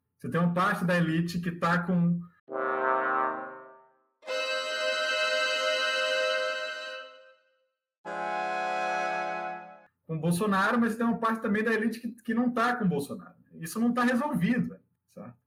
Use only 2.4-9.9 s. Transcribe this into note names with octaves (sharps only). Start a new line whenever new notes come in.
D#2 C3
C5 D#5 E6 F#6 G6
F3 G#3 D4 E5 F#5 G#5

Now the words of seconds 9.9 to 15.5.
com Bolsonaro, mas você tem uma parte também da elite que, que não está com Bolsonaro. Isso não está resolvido. Certo?